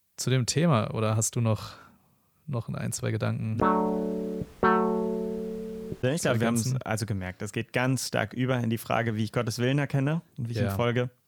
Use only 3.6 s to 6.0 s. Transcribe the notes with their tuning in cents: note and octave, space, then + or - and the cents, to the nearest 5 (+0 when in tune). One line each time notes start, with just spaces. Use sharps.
F#3 +0 A3 +0 D4 +20
F#3 +0 A3 +10 F#4 +0